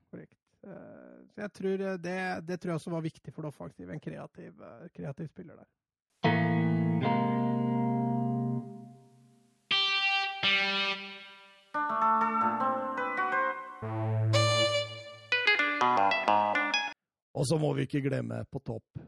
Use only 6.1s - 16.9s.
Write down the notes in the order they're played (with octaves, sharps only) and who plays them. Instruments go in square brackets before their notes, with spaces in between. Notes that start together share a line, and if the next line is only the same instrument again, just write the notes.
[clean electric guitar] A2 E3 A3 A#3
C3 G#3 A#3
[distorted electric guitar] G4
G3
[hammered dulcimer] D4
A3
A4
A4
A#2
C4
B4
F#4
C5
[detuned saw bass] A2
[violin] D5
[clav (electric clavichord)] B4
G#4
D4
B2
G2
E5
G#2
D4
G#5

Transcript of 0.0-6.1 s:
Korrekt. Eh, Så jeg tror eh, det, det tror jeg også var viktig for det offensive. En kreativ, eh, kreativ spiller der.